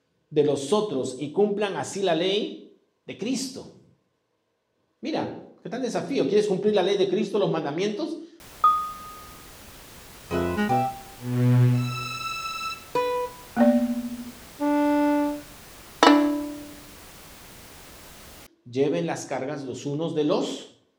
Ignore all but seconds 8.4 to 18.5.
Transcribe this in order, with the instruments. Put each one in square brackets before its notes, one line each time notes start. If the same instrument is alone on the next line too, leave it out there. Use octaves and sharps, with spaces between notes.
[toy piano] D#6
[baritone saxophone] F2 [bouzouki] G#3 B4 E5
[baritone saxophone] G#3
[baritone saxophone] B2 [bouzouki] G4 E5
[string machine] B2
E6
[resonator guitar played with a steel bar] B4
[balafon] A#3 B3 D5
[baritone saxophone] D4
[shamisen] D4 E4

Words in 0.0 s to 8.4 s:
de los otros y cumplan así la ley de Cristo. Mira, ¿qué tal desafío? ¿Quieres cumplir la ley de Cristo, los mandamientos?